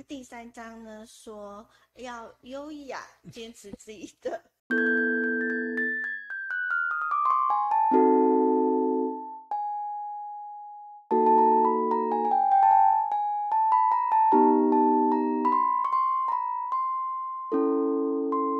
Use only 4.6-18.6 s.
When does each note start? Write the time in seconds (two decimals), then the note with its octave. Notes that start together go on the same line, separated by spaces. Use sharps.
4.70 B3 E4 A4 G6
4.78 G#6
4.86 G6
4.97 G#6
5.24 G6
5.41 A6
5.50 G#6
5.77 A6
6.04 G#6
6.30 G6
6.51 F#6
6.71 F6
6.91 D#6
7.01 D#6
7.11 D6
7.25 C6
7.30 C#6
7.50 G#5
7.71 A5
7.91 C4 D#4 F#4 A4
9.51 G#5
11.11 A#3 D#4 F#4 A4 A5
11.26 A5
11.38 A#5
11.65 B5
11.91 A#5
12.12 G#5
12.25 G#5
12.31 G5
12.52 G5
12.63 A5
12.71 G#5
13.12 G#5
13.52 A5
13.72 B5
13.92 A#5
14.12 A5
14.32 B3 D#4 G4 A#5
14.72 A5
15.12 A#5
15.45 B5
15.52 C6
15.85 C#6
15.93 C6
16.28 A#5
16.32 B5
16.72 C6
17.52 C#4 E4 A4
18.32 C6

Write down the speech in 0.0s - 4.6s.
第三章呢说要优雅，坚持自己的。